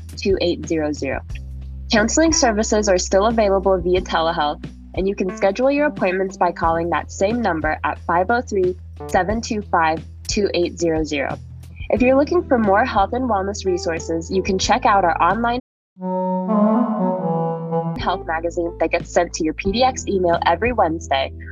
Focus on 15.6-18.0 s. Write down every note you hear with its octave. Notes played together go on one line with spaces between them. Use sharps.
F#3
A3
G#3
A3
B3
F#3
E3
E3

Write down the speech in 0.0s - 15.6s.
2800. Counseling services are still available via telehealth and you can schedule your appointments by calling that same number at 503 725 2800. If you're looking for more health and wellness resources, you can check out our online